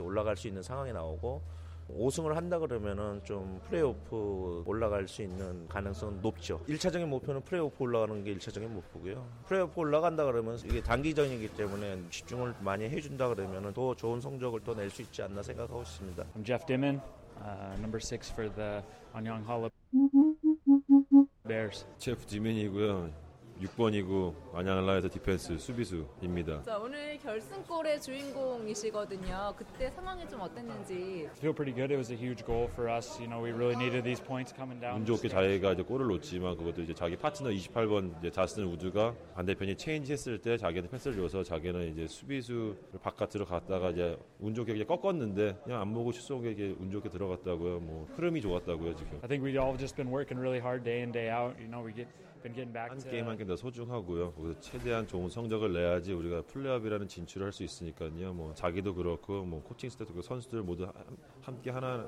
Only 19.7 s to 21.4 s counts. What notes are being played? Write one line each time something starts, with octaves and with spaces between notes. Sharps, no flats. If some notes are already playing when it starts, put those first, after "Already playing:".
C4
C#4
C#4
D#4
D#4
C#4
C#4
C#4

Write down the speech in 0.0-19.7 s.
올라갈 수 있는 상황이 나오고 5승을 한다 그러면은 좀 플레이오프 올라갈 수 있는 가능성은 높죠. 1차적인 목표는 플레이오프 올라가는 게 1차적인 목표고요. 플레이오프 올라간다 그러면 이게 단기전이기 때문에 집중을 많이 해준다 그러면은 더 좋은 성적을 또낼수 있지 않나 생각하고 있습니다. I'm Jeff Dimmen, uh, number six for the Anyang Halla